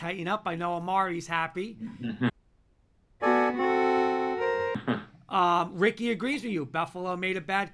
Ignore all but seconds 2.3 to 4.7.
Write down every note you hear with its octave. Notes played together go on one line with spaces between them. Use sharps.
B3 F#4 A4 D5 G#5
C4 F#4 A4
A#4 C5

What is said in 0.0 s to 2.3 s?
tighten up. I know Amari's happy.